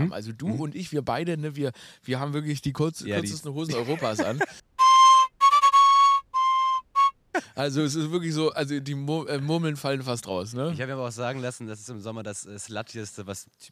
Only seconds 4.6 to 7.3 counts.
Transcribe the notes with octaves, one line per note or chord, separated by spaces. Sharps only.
C6
C#6
D6
C#6
C#6
C6
C#6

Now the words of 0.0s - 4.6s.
haben. Also du mhm. und ich, wir beide, ne, wir, wir haben wirklich die kurz, ja, kürzesten die Hosen Europas an.